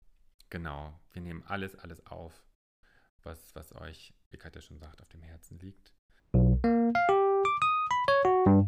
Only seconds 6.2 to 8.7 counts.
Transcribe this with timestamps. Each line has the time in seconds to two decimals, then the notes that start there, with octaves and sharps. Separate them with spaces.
6.34 B1
6.64 A#3
6.95 F5
7.09 G4
7.45 D6
7.62 D#6
7.91 B5
8.08 C#5
8.25 F#4
8.46 G2